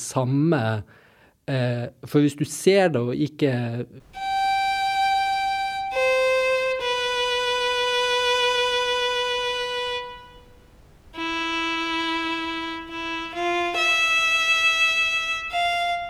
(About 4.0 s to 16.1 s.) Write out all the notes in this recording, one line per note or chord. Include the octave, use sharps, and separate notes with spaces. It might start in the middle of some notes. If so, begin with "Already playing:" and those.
G5
C5
B4
E4
E4
F4
E5
F5